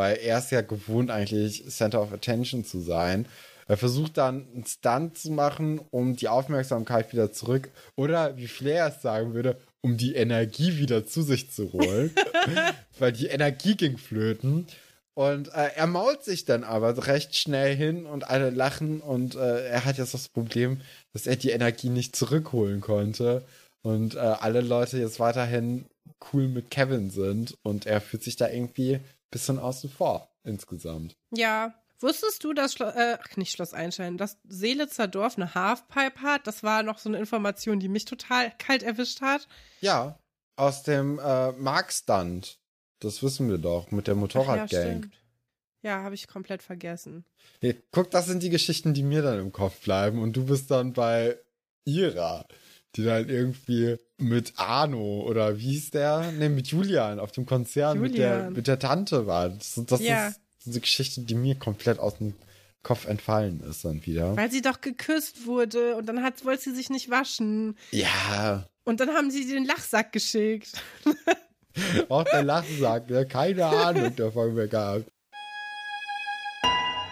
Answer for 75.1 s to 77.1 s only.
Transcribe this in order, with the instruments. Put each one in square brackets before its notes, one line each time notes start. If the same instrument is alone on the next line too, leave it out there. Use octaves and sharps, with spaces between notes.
[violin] G#5
[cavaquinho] B5 [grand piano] F7